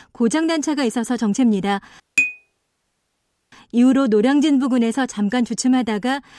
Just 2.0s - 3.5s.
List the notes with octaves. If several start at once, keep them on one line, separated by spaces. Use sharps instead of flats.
D#7